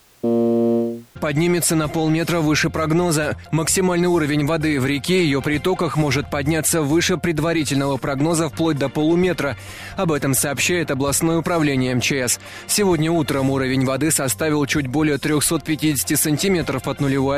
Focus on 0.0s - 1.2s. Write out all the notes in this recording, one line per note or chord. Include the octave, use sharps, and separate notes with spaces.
A#2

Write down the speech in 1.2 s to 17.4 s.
поднимется на полметра выше прогноза. Максимальный уровень воды в реке и ее притоках может подняться выше предварительного прогноза вплоть до полуметра. Об этом сообщает областное управление МЧС. Сегодня утром уровень воды составил чуть более 350 сантиметров от нулевой